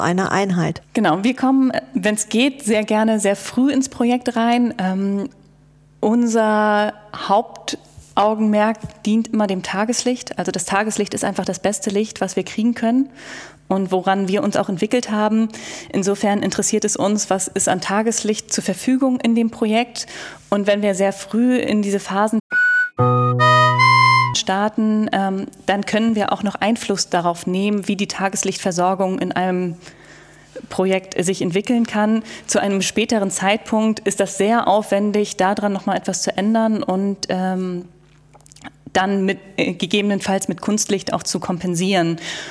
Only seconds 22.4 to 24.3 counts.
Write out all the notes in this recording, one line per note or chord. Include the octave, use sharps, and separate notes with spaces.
F#6 D#7
B2 D#6
D#5 B5
C6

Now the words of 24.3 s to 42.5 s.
starten, ähm, dann können wir auch noch Einfluss darauf nehmen, wie die Tageslichtversorgung in einem Projekt sich entwickeln kann. Zu einem späteren Zeitpunkt ist das sehr aufwendig, daran noch mal etwas zu ändern und ähm, dann mit, äh, gegebenenfalls mit Kunstlicht auch zu kompensieren.